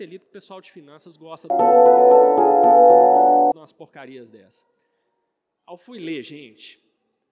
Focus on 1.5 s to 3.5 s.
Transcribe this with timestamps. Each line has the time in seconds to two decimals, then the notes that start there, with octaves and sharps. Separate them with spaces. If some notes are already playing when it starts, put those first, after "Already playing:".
Already playing: F#3 C#4 F4
1.59 B3 A4
1.85 F#3 B4
2.11 D4 A4
2.37 F4 G#4
2.63 B3 A4
2.90 F#3
3.15 D4